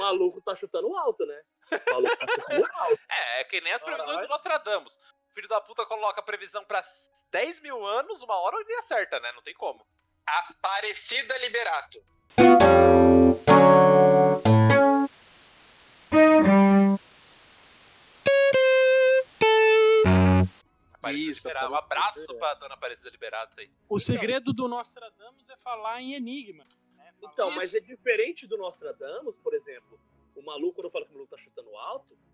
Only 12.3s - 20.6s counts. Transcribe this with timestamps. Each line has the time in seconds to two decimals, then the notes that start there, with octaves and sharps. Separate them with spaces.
12.38 B3 F4 F#4
12.60 F2 G3 C#4
13.47 D3 F#3 C#4
14.45 A2
14.70 C#4
16.13 D#4
16.44 G3
18.27 C#5
18.54 C5
19.42 A4
20.05 F#2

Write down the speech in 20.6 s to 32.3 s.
Aparecida Isso, Liberato. Um abraço Liberato. pra dona Aparecida Liberato aí. O segredo do Nostradamus é falar em enigma. né? Falar- Então, Isso. mas é diferente do Nostradamus, por exemplo. O maluco, quando eu falo que o maluco tá chutando alto,